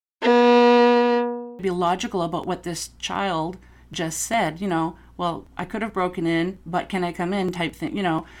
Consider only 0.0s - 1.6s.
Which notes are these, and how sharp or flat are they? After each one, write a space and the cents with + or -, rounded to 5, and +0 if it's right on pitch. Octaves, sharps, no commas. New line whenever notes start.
B3 -40